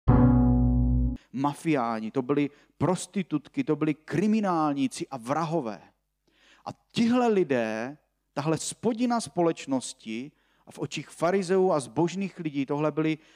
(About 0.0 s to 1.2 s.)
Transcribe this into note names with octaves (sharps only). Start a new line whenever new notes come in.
A#1 B2 B3 C#4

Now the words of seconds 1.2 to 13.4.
mafiáni, to byli prostitutky, to byli kriminálníci a vrahové. A tihle lidé tahle spodina společnosti a v očích farizeů a zbožných lidí tohle byli